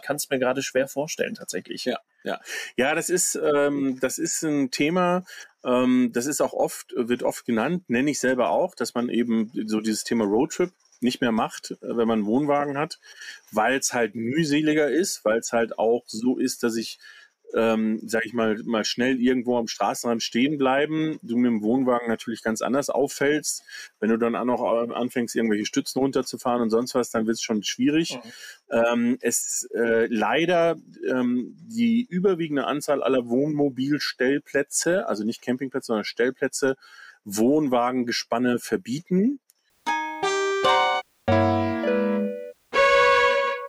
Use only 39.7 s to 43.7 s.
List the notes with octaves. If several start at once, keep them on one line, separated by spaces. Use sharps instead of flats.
D#4 G#5
G4
C5 D5 F#5 A#5 C6
G2 A#3 E4 C#5 F#5
G#3 B4 D5
B4 C#5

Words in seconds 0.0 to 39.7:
ich kann es mir gerade schwer vorstellen tatsächlich. Ja. Ja, das ist, ähm, das ist ein Thema, ähm, das ist auch oft, wird oft genannt, nenne ich selber auch, dass man eben so dieses Thema Roadtrip nicht mehr macht, äh, wenn man einen Wohnwagen hat, weil es halt mühseliger ist, weil es halt auch so ist, dass ich ähm, sag ich mal, mal schnell irgendwo am Straßenrand stehen bleiben, du mit dem Wohnwagen natürlich ganz anders auffällst. Wenn du dann auch noch anfängst, irgendwelche Stützen runterzufahren und sonst was, dann wird es schon schwierig. Mhm. Ähm, es äh, leider ähm, die überwiegende Anzahl aller Wohnmobilstellplätze, also nicht Campingplätze, sondern Stellplätze, Wohnwagengespanne verbieten.